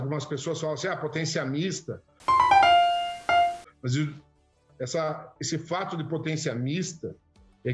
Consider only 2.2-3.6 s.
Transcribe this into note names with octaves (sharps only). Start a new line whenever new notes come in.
C6
B5
G5
F5
F5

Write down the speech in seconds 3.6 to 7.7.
mas essa, esse fato de potência mista é